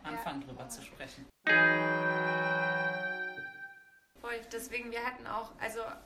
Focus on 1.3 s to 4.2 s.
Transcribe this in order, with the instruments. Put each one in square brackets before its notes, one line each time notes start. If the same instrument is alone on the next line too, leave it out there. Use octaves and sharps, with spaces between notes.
[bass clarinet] E3 [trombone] F#3 [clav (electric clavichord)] D#4 G#4 [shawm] G5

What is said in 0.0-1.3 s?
Anfangen ja. drüber zu sprechen.